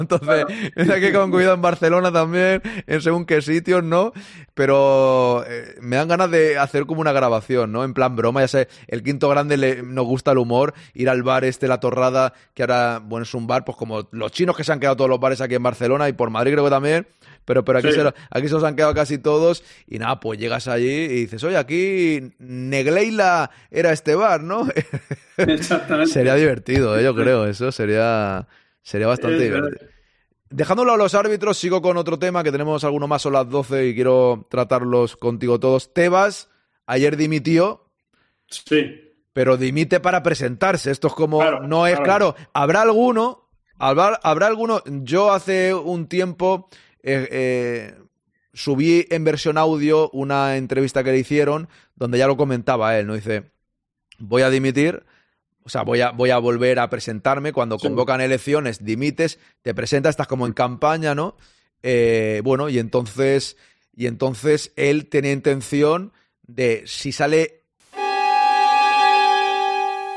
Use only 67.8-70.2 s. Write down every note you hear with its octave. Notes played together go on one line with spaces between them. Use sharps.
G4 G#5